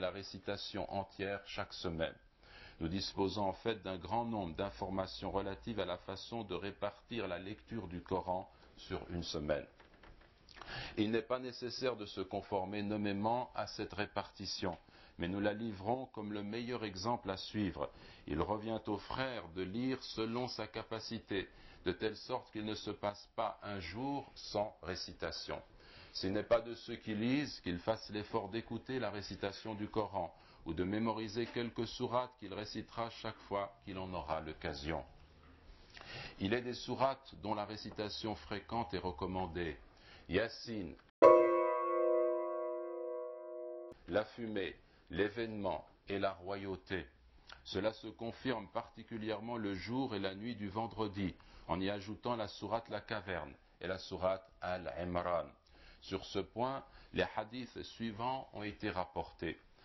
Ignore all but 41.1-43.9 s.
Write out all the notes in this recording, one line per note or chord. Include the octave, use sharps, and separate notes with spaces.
F4 B4 C5 D#5 B5 C#6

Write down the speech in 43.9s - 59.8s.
la fumée, l'événement et la royauté. Cela se confirme particulièrement le jour et la nuit du vendredi, en y ajoutant la sourate La Caverne et la sourate Al-Imran. Sur ce point, les hadiths suivants ont été rapportés.